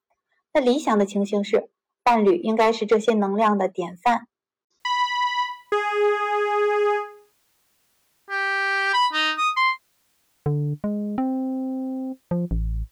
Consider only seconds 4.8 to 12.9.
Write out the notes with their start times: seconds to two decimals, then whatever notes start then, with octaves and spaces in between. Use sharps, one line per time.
4.85 B5
5.72 G#4
8.30 G4
8.94 B5
9.13 D#4
9.38 D#6
9.57 C6
10.46 D3
10.84 G#3
11.18 C4
12.31 F3
12.51 A1